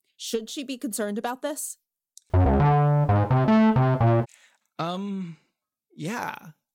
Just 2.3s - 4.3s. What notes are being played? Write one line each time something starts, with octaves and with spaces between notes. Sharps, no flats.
F#2
C#2
D3
G#2
C3
A3
C3
A#2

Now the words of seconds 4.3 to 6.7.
Um yeah.